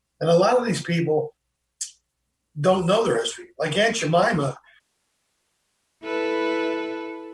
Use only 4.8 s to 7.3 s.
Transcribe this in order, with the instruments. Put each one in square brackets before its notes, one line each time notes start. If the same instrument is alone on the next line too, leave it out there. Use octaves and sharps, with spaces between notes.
[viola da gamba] E4 A4 B4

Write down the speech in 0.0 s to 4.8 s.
And a lot of these people don't know their history. Like Aunt Jemima